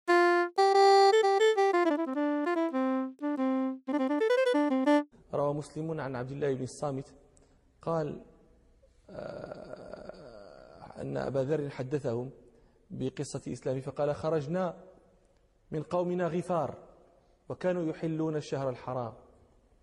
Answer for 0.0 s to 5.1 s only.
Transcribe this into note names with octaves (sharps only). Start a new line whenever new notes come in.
F4
G4
G4
A4
G4
A4
G4
F4
E4
D4
E4
C4
D4
F4
E4
C4
D4
C4
C4
D4
C4
D4
A4
B4
C5
B4
D4
C4
D4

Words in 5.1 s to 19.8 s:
روى مسلم عن عبد الله بن الصامت. قال آه، أن أبا ذر حدثهم بقصة إسلامه فقال خرجنا من قومنا غفار. وكانوا يحلون الشهر الحرام.